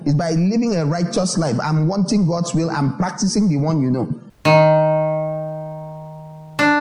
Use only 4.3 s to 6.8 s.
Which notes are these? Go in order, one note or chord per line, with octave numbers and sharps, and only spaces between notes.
D#3
D4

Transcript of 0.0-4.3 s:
It's by living a righteous life. I'm wanting God's will. I'm practicing the one you know.